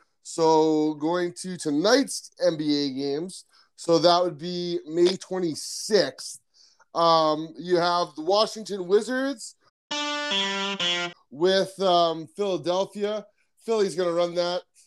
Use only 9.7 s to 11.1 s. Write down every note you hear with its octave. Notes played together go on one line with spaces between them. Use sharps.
D4
G3
F3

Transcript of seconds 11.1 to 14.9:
with um, Philadelphia. Philly's going to run that.